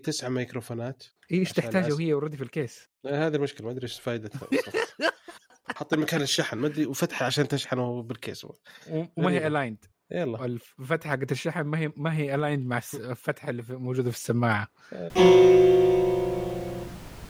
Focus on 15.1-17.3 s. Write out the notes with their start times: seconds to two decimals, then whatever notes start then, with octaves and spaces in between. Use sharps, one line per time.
15.16 B2 F3 F#3 B3 F#4